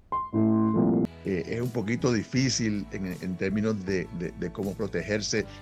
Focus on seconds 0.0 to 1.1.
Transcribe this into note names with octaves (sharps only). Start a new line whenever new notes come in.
C6
A1 A2 A3
C2 A#2 F3 A3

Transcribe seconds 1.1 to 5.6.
eh, es un poquito difícil en, términos de, cómo protegerse